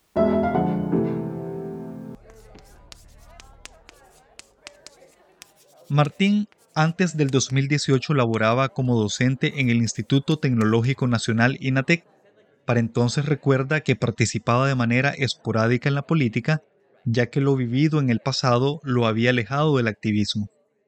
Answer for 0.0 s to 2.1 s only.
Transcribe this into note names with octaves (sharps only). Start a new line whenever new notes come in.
E1 E2 B2 G#3 E5
E5
F5
F2 D3 F3 G#3 F#5
C3 E3 A3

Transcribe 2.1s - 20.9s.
Martín antes del 2018 laboraba como docente en el Instituto Tecnológico Nacional INATEC. Para entonces recuerda que participaba de manera esporádica en la política, ya que lo vivido en el pasado lo había alejado del activismo.